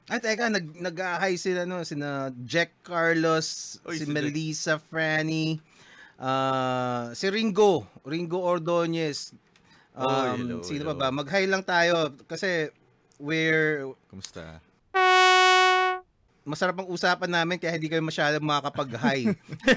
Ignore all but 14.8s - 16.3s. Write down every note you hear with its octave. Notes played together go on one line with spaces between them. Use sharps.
F#4